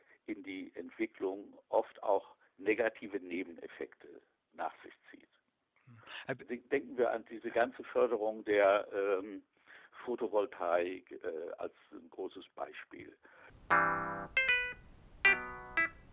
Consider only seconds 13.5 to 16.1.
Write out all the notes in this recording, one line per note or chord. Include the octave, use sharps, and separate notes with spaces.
G2 E3 G3 C4
C5
B4
B2 F#3 B3 G4
E4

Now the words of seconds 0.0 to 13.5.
in die Entwicklung oft auch negative Nebeneffekte nach sich zieht. Hm. Denken wir an diese ganze Förderung der ähm, Photovoltaik äh, als ein großes Beispiel.